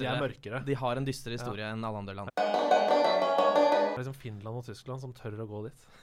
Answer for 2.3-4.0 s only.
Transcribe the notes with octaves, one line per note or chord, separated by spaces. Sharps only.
G#3 F#5
B3 D4
G#3 F#5
B3 D4
F#3 E5
C#4
G#3 C#5
D4
G#3 B4